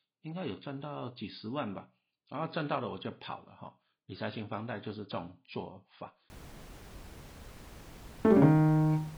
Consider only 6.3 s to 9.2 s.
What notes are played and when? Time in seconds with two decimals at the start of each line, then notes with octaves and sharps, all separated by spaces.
8.25 A3
8.30 G3
8.36 C#3
8.42 D#3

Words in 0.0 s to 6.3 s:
应该有赚到几十万吧，然后赚到了我就跑了哈。理财型房贷就是这种做法，